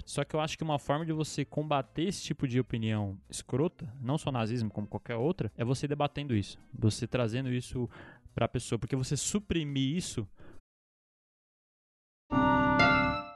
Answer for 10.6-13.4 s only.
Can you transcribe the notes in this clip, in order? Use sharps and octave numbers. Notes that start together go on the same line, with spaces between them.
D1 C2 C4 D4 A#5
F5 E6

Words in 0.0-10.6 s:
Só que eu acho que uma forma de você combater esse tipo de opinião escrota, não só nazismo como qualquer outra, é você debatendo isso. Você trazendo isso pra pessoa. Porque você suprimir isso